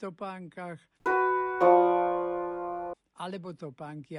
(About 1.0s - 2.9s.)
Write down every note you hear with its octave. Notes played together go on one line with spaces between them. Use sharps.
F#4 B4
F3 D5 C#6